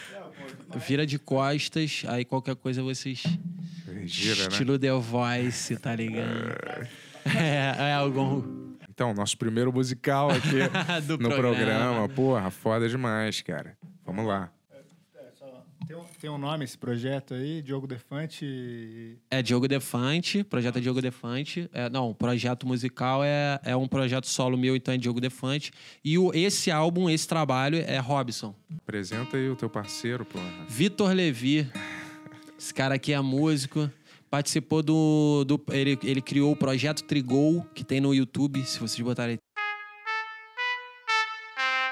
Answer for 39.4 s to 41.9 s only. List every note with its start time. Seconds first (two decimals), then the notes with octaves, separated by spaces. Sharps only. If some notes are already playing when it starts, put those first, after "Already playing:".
39.57 G#4
40.07 A4
40.58 B4
41.08 A4
41.58 C4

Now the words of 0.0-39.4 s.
Vira de costas, aí qualquer coisa vocês. Gira, né? Estilo The Voice, tá ligado? É, é algum. Então, nosso primeiro musical aqui no programa. programa. Porra, foda demais, cara. Vamos lá. Tem um, tem um nome esse projeto aí, Diogo Defante. É Diogo Defante, projeto é Diogo Defante. É, não, o projeto musical é, é um projeto solo meu, então é Diogo Defante. E o, esse álbum, esse trabalho é Robson. Apresenta aí o teu parceiro, porra. Vitor Levi. Esse cara aqui é músico. Participou do. do ele, ele criou o projeto Trigol, que tem no YouTube. Se vocês botarem.